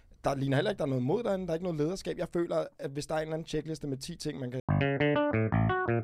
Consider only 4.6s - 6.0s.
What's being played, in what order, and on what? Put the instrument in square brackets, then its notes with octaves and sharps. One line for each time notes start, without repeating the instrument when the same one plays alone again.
[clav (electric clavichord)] G1
C#3
D3
D4
A2
A1
F#4
A#2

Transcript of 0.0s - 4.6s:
der ligner heller ikke, der er noget mod derinde. Der er ikke noget lederskab. Jeg føler, at hvis der er en eller anden checkliste med 10 ting, man kan